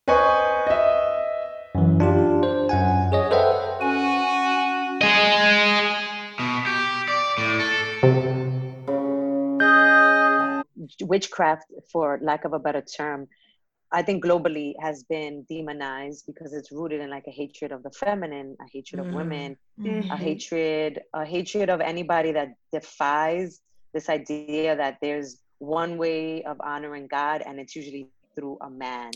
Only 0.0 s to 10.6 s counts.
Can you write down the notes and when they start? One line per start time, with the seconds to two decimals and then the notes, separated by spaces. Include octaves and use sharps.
0.08 B4 C5 D#5 G#5 C#6
0.67 D#5 E5
1.75 F#2 E3
2.00 D4 F4 G4
2.43 C5
2.69 F#2 F#5 G#5
3.12 G#4 C#5 D#5
3.31 A4 B4 C5 E5 F#5 G5
3.81 C#4 F#4 G#5
5.01 G#4 D#5
6.39 B2
6.66 G4
7.08 D5
7.38 A2
7.60 A4
8.03 C3
8.87 C#3
9.60 G#4 D#5 G6
10.40 A5